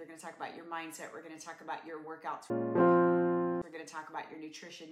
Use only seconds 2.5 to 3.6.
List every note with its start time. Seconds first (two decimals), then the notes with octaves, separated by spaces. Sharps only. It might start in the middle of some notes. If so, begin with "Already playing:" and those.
Already playing: A#2 G#3 C#4 F4
2.75 F3 C4 F4